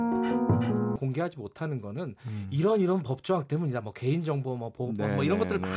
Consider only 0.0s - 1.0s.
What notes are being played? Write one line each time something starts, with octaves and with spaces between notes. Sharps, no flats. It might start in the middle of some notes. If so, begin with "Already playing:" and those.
Already playing: A#3
F#4
B3
A#2
G#3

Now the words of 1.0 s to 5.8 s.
공개하지 못하는 거는 음. 이런 이런 법 조항 때문이다. 뭐 개인 정보, 뭐 보호법, 네, 뭐 이런 네, 것들 막